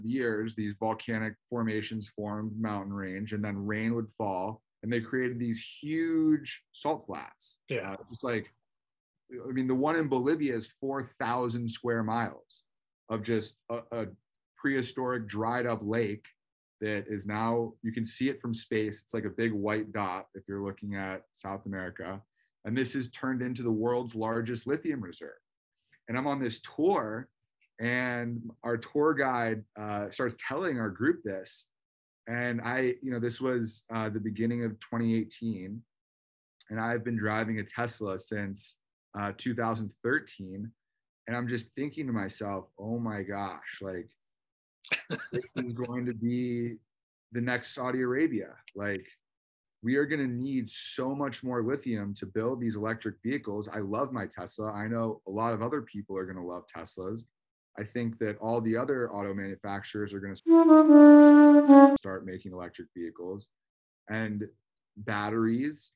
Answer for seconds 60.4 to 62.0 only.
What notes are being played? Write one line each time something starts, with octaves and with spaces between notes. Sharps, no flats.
E4
D#4
D4
C#4